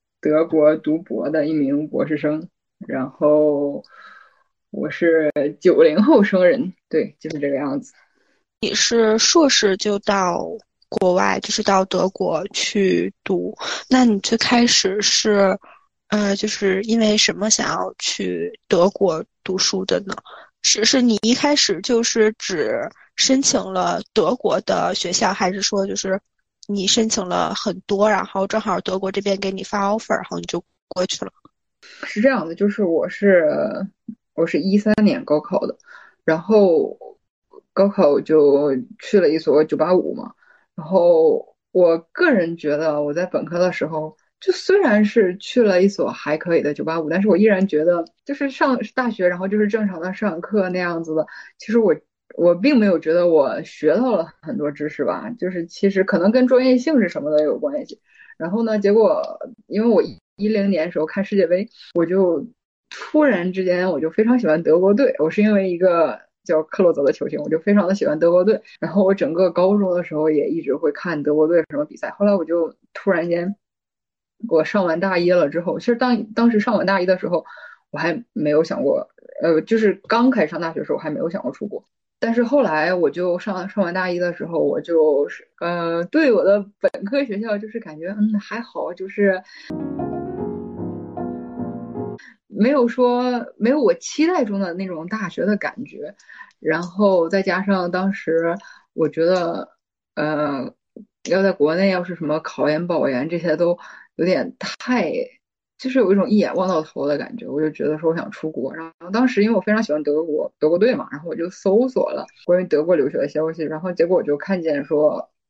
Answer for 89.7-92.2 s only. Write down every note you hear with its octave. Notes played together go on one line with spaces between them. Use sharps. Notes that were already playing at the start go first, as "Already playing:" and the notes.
Already playing: F2 D#3 F#3 A#3 D#4
C#4
D#2 C#3 G#3 B3 F4
F4
F#4
F#2 F3 A#3 G#4
A#1 G#2 F3 B3
B1 B2 G#3 B3 F4
A#1 A#2 G#3 B3
A#2 F#3 A#3 G#4